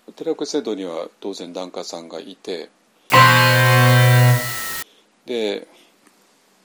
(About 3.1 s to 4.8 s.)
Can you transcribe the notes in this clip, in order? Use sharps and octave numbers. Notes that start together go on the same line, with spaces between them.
B2 C5 C6 E6 A#6 B6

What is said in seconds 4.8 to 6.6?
で,、